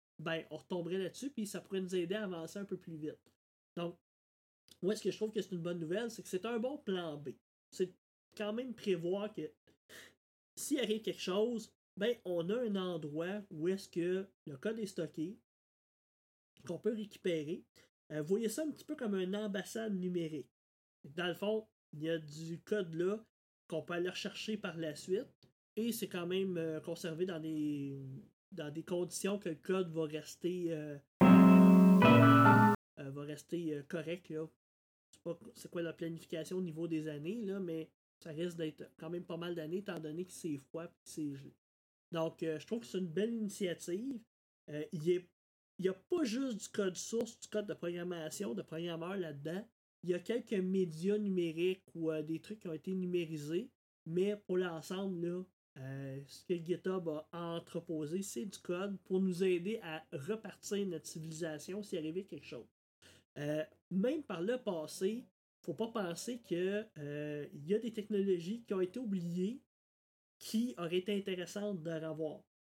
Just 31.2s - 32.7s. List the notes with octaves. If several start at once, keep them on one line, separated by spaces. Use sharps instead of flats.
F#3 G#3 C4 E5
A#2 C#3 B4 E5
D6 E6 F#6
G#3 A5 F6